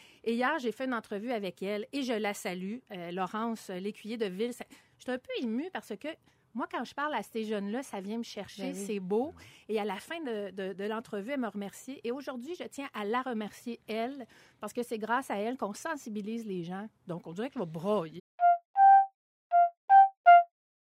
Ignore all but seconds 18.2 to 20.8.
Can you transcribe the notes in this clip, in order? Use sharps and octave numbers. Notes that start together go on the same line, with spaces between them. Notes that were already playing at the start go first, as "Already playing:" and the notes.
F5
G5
F5
G5
F5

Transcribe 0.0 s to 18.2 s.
Et hier, j'ai fait une entrevue avec elle et je la salue, euh, Laurence Lécuyer de Ville. Je suis un peu émue parce que moi, quand je parle à ces jeunes-là, ça vient me chercher, Ben oui. c'est beau. Et à la fin de, de- de l'entrevue, elle me remercie. Et aujourd'hui, je tiens à la remercier, elle, parce que c'est grâce à elle qu'on sensibilise les gens. Donc, on dirait qu'elle va broyer.